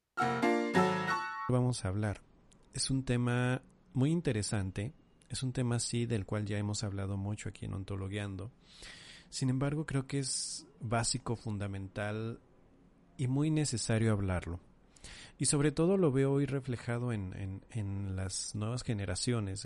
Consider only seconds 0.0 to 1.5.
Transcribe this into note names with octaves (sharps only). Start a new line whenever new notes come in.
F1 A#3 F#5 E6 F6
A#3 D4 F4
G#1 F#3 F#4 A4 E6
A5 C#6 E6 F#6 A#6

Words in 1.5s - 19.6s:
vamos a hablar es un tema muy interesante, es un tema así del cual ya hemos hablado mucho aquí en Ontologueando sin embargo, creo que es básico, fundamental y muy necesario hablarlo. Y sobre todo lo veo hoy reflejado en, en, las nuevas generaciones,